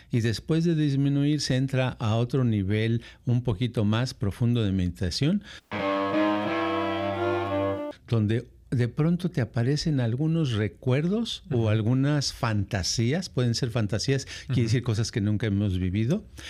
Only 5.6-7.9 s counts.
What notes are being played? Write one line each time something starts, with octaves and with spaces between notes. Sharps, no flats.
G#2
G2 D4
G#2 D#4
G2 E4
F4
D4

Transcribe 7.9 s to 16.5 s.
donde de pronto te aparecen algunos recuerdos o algunas fantasías, pueden ser fantasías, quiere decir cosas que nunca hemos vivido,